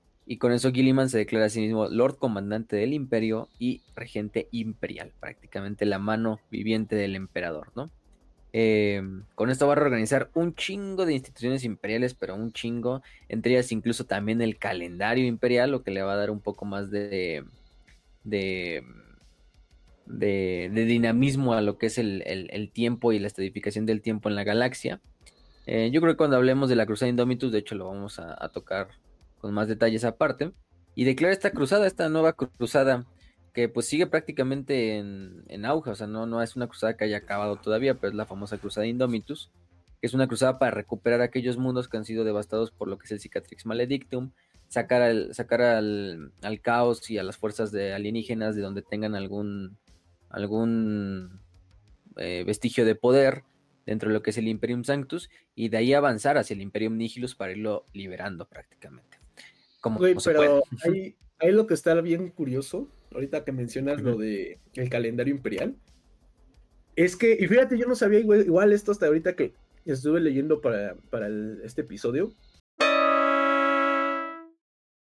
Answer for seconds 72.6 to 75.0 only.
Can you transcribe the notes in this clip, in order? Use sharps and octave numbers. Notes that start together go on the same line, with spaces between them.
C#4 E4 D5 D#5 D#6